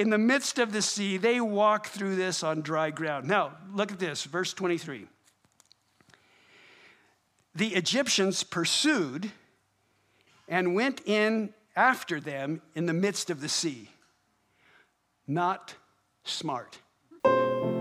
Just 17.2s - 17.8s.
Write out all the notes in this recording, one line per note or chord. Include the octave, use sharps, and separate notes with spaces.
B2 G#3 C#4 F4 C5
C3 F3 A3